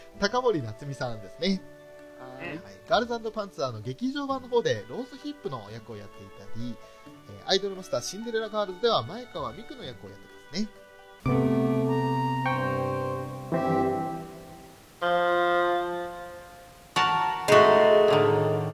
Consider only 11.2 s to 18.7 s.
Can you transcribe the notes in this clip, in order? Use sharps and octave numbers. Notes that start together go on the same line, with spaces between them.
C3 A3 B3 D6
A#5
G2 C5 G5 C#6
G2 E3 C4 G4 E5
F3
F#4 A#4 A5
G#3 A3 D#4 F#4
A2 D3 D#3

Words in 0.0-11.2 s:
高森夏美さんですね。はいはい、ガールズパンツァーの劇場版の方でローズヒップの役をやっていたり、えーアイドルマスターシンデレラガールズでは前川みくの役をやってますね。